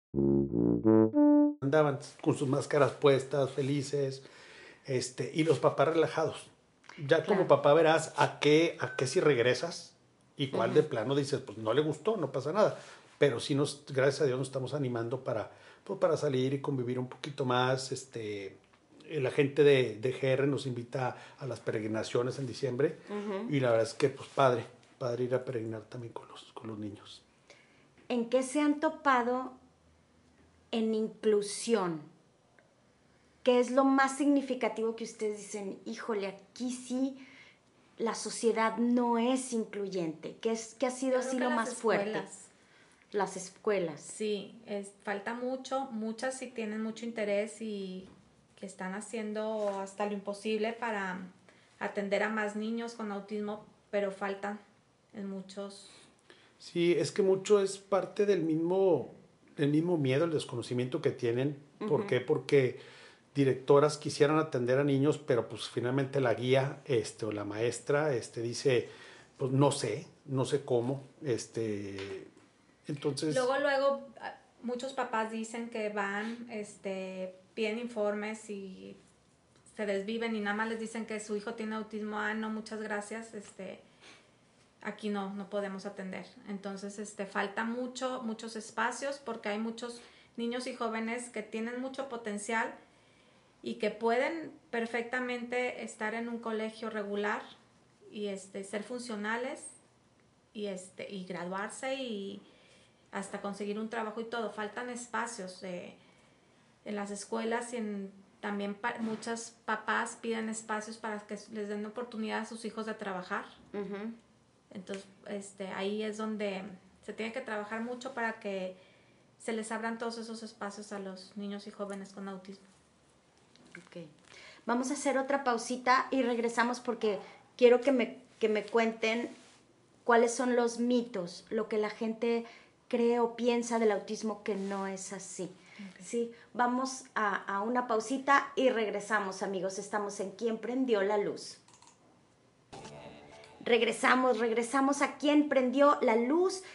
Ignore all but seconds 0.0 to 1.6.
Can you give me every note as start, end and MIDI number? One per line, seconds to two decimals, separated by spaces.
0.14 0.43 37
0.50 0.76 34
0.85 1.03 45
1.15 1.47 62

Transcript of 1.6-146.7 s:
Andaban con sus máscaras puestas, felices, este, y los papás relajados. Ya como papá verás a qué, a qué si regresas y cuál de plano dices, pues no le gustó, no pasa nada. Pero sí nos, gracias a Dios nos estamos animando para, pues, para salir y convivir un poquito más. Este, la gente de, de GR nos invita a las peregrinaciones en diciembre y la verdad es que pues padre, padre ir a peregrinar también con los, con los niños. ¿En qué se han topado en inclusión? ¿Qué es lo más significativo que ustedes dicen, híjole, aquí sí la sociedad no es incluyente? ¿Qué, es, qué ha sido así lo más fuerte? Las escuelas. Sí, es, falta mucho, muchas sí tienen mucho interés y que están haciendo hasta lo imposible para atender a más niños con autismo, pero faltan en muchos. Sí, es que mucho es parte del mismo, el mismo miedo, el desconocimiento que tienen. ¿Por qué? Porque directoras quisieran atender a niños, pero pues finalmente la guía este, o la maestra este, dice, pues no sé, no sé cómo. Este, entonces... Luego, luego, muchos papás dicen que van, este, piden informes y se desviven y nada más les dicen que su hijo tiene autismo. Ah, no, muchas gracias. Este, aquí no, no podemos atender. Entonces, este, falta mucho, muchos espacios porque hay muchos niños y jóvenes que tienen mucho potencial y que pueden perfectamente estar en un colegio regular y este, ser funcionales y, este, y graduarse y hasta conseguir un trabajo y todo. Faltan espacios en las escuelas y en, también muchas papás piden espacios para que les den oportunidad a sus hijos de trabajar. Entonces, este, ahí es donde se tiene que trabajar mucho para que se les abran todos esos espacios a los niños y jóvenes con autismo. Ok. Vamos a hacer otra pausita y regresamos porque quiero que me, que me cuenten cuáles son los mitos, lo que la gente cree o piensa del autismo que no es así. Sí, vamos a, a una pausita y regresamos, amigos. Estamos en Quién prendió la luz. Regresamos, regresamos a Quién prendió la luz.